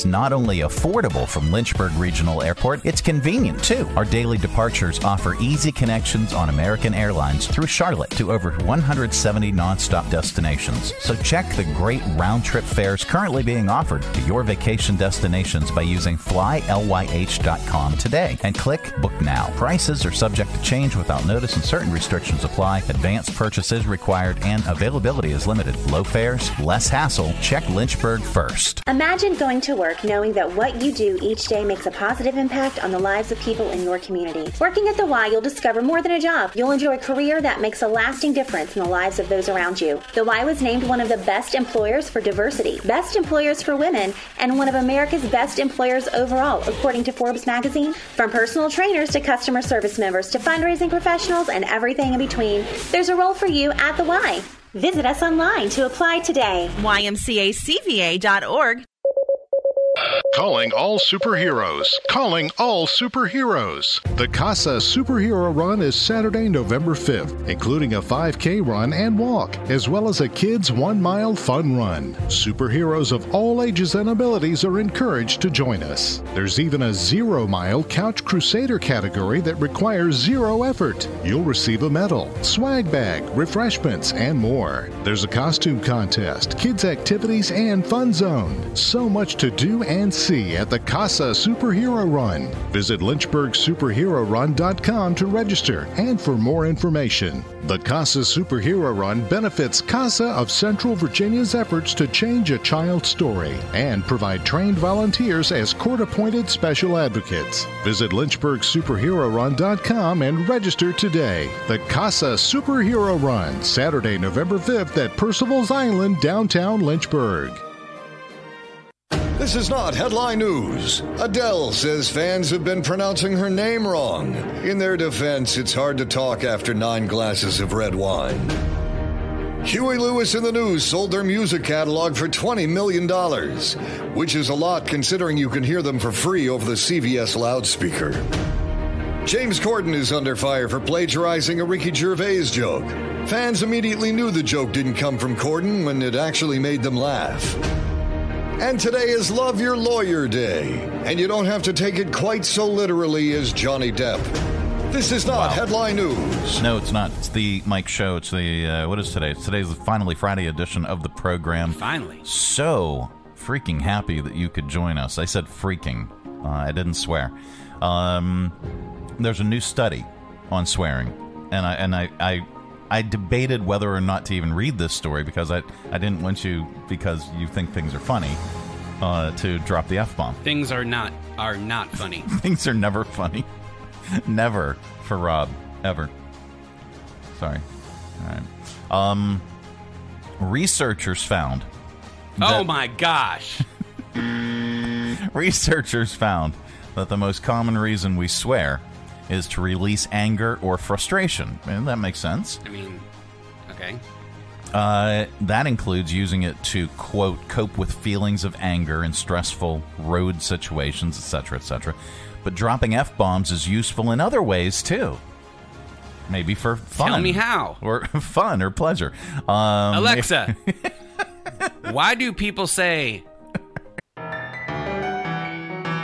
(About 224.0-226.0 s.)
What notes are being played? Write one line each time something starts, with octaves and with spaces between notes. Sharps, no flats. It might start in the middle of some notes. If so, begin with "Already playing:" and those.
E1
A6
B6
D2
G3
F#5
E3
C#7
F#3
E3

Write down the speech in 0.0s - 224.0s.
not only affordable from Lynchburg Regional Airport, it's convenient too. Our daily departures offer easy connections on American Airlines through Charlotte to over 170 nonstop destinations. So check the great round trip fares currently being offered to your vacation destinations by using flylyh.com today and click Book Now. Prices are subject to change without notice and certain restrictions apply. Advanced purchase is required and availability is limited. Low fares, less hassle. Check Lynchburg first. Imagine going to work knowing that what you do each day makes a positive impact on the lives of people in your community. Working at the Y, you'll discover more than a job. You'll enjoy a career that makes a lasting difference in the lives of those around you. The Y was named one of the best employers for diversity, best employers for women, and one of America's best employers overall, according to Forbes magazine. From personal trainers to customer service members to fundraising professionals and everything in between, there's a role for you at the Y. Visit us online to apply today. YMCACVA.org. Calling all superheroes. Calling all superheroes. The CASA Superhero Run is Saturday, November 5th, including a 5K run and walk, as well as a kids' one mile fun run. Superheroes of all ages and abilities are encouraged to join us. There's even a zero mile Couch Crusader category that requires zero effort. You'll receive a medal, swag bag, refreshments, and more. There's a costume contest, kids' activities, and fun zone. So much to do and see at the CASA Superhero Run. Visit LynchburgSuperheroRun.com to register and for more information. The CASA Superhero Run benefits CASA of Central Virginia's efforts to change a child's story and provide trained volunteers as court appointed special advocates. Visit LynchburgSuperheroRun.com and register today. The CASA Superhero Run, Saturday, November 5th at Percival's Island, downtown Lynchburg. This is not headline news. Adele says fans have been pronouncing her name wrong. In their defense, it's hard to talk after nine glasses of red wine. Huey Lewis and the News sold their music catalog for $20 million, which is a lot considering you can hear them for free over the CVS loudspeaker. James Corden is under fire for plagiarizing a Ricky Gervais joke. Fans immediately knew the joke didn't come from Corden when it actually made them laugh. And today is Love Your Lawyer Day, and you don't have to take it quite so literally as Johnny Depp. This is not headline news. No, it's not. It's the Mike Show. It's the uh, what is today? Today's the finally Friday edition of the program. Finally. So freaking happy that you could join us. I said freaking. Uh, I didn't swear. Um, there's a new study on swearing, and I and I, I I debated whether or not to even read this story because I I didn't want you because you think things are funny uh, to drop the f bomb. Things are not are not funny. things are never funny. never for Rob ever. Sorry. All right. Um, researchers found. oh my gosh. researchers found that the most common reason we swear is to release anger or frustration. And that makes sense. I mean, okay. Uh, that includes using it to quote cope with feelings of anger in stressful road situations, etc., etc. But dropping f bombs is useful in other ways too. Maybe for fun. Tell me how. Or fun or pleasure. Um, Alexa, why do people say?